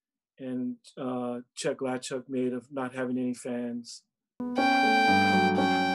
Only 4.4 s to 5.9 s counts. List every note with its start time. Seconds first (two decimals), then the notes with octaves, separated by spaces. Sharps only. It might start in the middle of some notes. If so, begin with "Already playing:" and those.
Already playing: B3
4.57 C#4 G5
4.83 A3
5.08 G2
5.33 F#3
5.58 C#4 G5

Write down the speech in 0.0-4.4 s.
and uh, Chuck Gladchuk made of not having any fans.